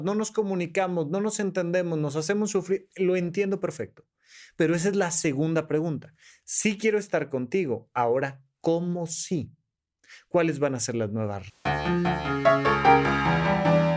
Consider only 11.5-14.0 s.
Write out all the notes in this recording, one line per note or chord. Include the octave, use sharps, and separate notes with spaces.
D2
F3
D2
C#3
C#3 C#5 E5
C#2 A4 C#5
C#3 G4 A#4
C#2
E2
G3
E2 D4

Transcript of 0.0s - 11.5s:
no nos comunicamos, no nos entendemos, nos hacemos sufrir. Lo entiendo perfecto. Pero esa es la segunda pregunta. Sí quiero estar contigo. Ahora, ¿cómo sí? ¿Cuáles van a ser las nuevas